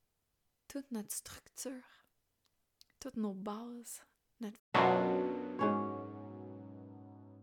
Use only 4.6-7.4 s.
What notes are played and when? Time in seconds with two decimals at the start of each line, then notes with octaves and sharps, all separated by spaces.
4.74 F#2 B2 F#3 D4 F4
5.59 G#2 C#4 C#5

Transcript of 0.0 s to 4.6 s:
toute notre structure, toutes nos bases, notre